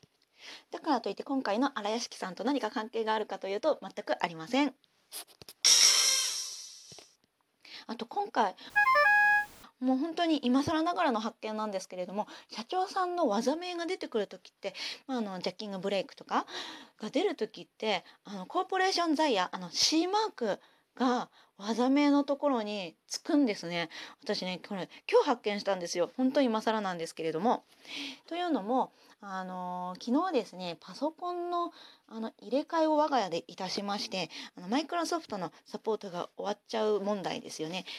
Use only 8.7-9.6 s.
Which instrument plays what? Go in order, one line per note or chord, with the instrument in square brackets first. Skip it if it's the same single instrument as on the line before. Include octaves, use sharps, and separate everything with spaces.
[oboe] G#5
C6
D5
G#5